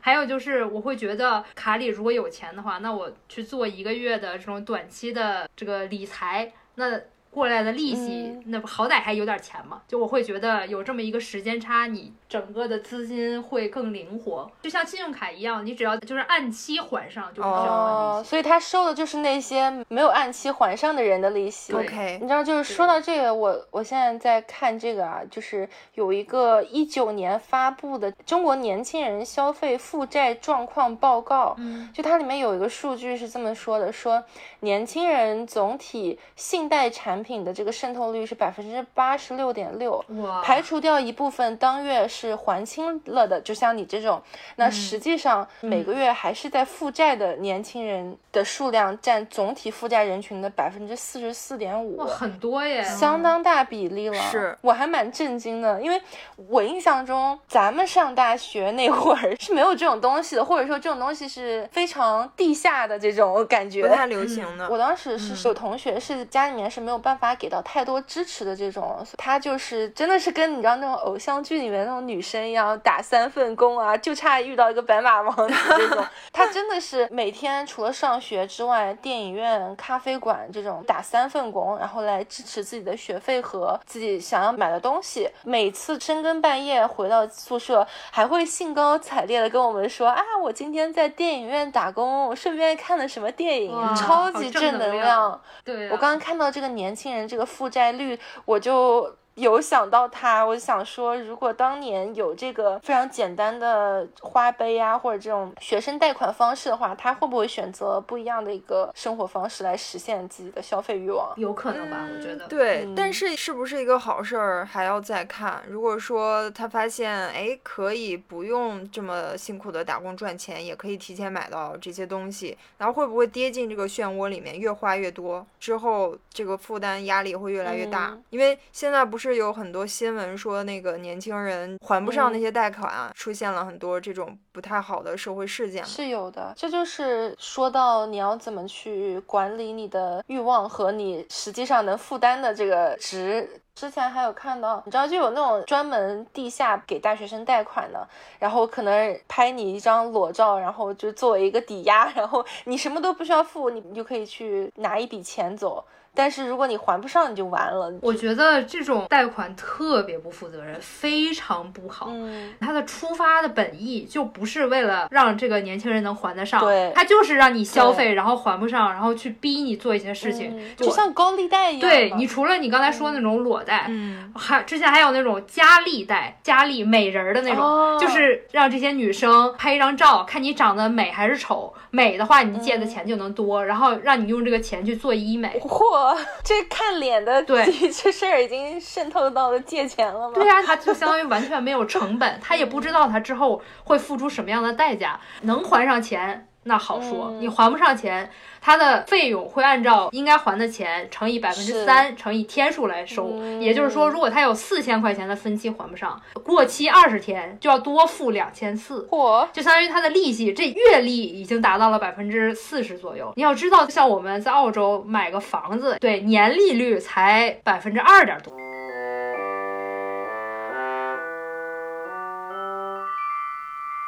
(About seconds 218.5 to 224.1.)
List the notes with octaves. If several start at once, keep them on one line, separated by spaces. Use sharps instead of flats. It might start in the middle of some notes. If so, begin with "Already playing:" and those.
Already playing: C3
C7
B6
B2 A6
G2 D6 D7
C7
B6
B6
A2 A6
A6
G6
C3 F#6
E3
F#3 D6
G3 E6
D6
B6
D6 D7
C7
C7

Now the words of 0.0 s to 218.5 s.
还有就是我会觉得卡里如果有钱的话，那我去做一个月的这种短期的这个理财，那。过来的利息，那不好歹还有点钱嘛？就我会觉得有这么一个时间差，你整个的资金会更灵活，就像信用卡一样，你只要就是按期还上就不需要还利息。所以他收的就是那些没有按期还上的人的利息。OK，你知道，就是说到这个，我我现在在看这个啊，就是有一个一九年发布的中国年轻人消费负债状况报告，嗯，就它里面有一个数据是这么说的：说 年轻人总体信贷产品的这个渗透率是百分之八十六点六，排除掉一部分当月是还清了的，就像你这种，那实际上每个月还是在负债的年轻人的数量占总体负债人群的百分之四十四点五，很多耶，相当大比例了。是。我还蛮震惊的，因为我印象中咱们上大学那会儿是没有这种东西的，或者说这种东西是非常地下的这种感觉，不太流行的。我当时是有同学是家里面是没有办法给。到太多支持的这种，她就是真的是跟你知道那种偶像剧里面那种女生一样，打三份工啊，就差遇到一个白马王子这种。她真的是每天除了上学之外，电影院、咖啡馆这种打三份工，然后来支持自己的学费和自己想要买的东西。每次深更半夜回到宿舍，还会兴高采烈的跟我们说啊，我今天在电影院打工，我顺便看了什么电影，超级正能量。对我刚刚看到这个年轻人这个。负债率，我就。有想到他，我想说，如果当年有这个非常简单的花呗啊，或者这种学生贷款方式的话，他会不会选择不一样的一个生活方式来实现自己的消费欲望？有可能吧，我觉得。对，但是是不是一个好事儿还要再看。如果说他发现，哎，可以不用这么辛苦的打工赚钱，也可以提前买到这些东西，然后会不会跌进这个漩涡里面，越花越多，之后这个负担压力会越来越大？因为现在不是。是有很多新闻说，那个年轻人还不上那些贷款啊，出现了很多这种不太好的社会事件。是有的，这就是说到你要怎么去管理你的欲望和你实际上能负担的这个值。之前还有看到，你知道就有那种专门地下给大学生贷款的，然后可能拍你一张裸照，然后就作为一个抵押，然后你什么都不需要付，你你就可以去拿一笔钱走。但是如果你还不上，你就完了。我觉得这种贷款特别不负责任，非常不好。嗯，它的出发的本意就不是为了让这个年轻人能还得上，对，它就是让你消费，然后还不上，然后去逼你做一些事情，就像高利贷一样。对你除了你刚才说那种裸贷，嗯，还之前还有那种加利贷，加利美人的那种，就是让这些女生拍一张照，看你长得美还是丑，美的话你借的钱就能多，然后让你用这个钱去做医美。嚯！哇， 这看脸的对 这事儿已经渗透到了借钱了吗？对呀、他就相当于完全没有成本，他也不知道他之后会付出什么样的代价，能还上钱。那好说，嗯你还不上钱，他的费用会按照应该还的钱乘以百分之三乘以天数来收。嗯也就是说，如果他有四千块钱的分期还不上，过期二十天就要多付两千四。嚯，就相当于他的利息，这月利已经达到了百分之四十左右。你要知道，像我们在澳洲买个房子，对年利率才百分之二点多。